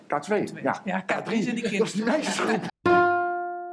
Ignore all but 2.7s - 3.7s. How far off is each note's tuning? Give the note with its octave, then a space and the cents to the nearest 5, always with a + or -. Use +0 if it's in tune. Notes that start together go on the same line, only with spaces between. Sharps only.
F4 +15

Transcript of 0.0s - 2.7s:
K2, ja. Ja, K3 zijn die Dat is die meisjesgroep.